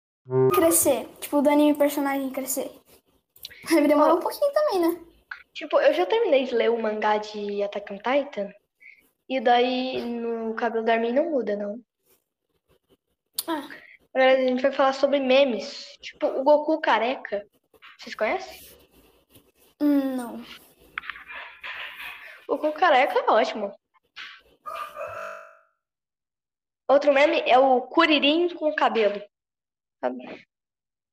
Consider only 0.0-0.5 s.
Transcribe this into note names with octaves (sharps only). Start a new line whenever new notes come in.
C3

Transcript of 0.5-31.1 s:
crescer? Tipo, do anime personagem crescer? Vai demorar um pouquinho também, né? Tipo, eu já terminei de ler o mangá de Attack on Titan. E daí no cabelo do Armin não muda, não. Ah, Agora a gente vai falar sobre memes. Tipo, o Goku careca. Vocês conhecem? não. O Goku careca é ótimo. Outro meme é o Kuririn com cabelo. Sabe?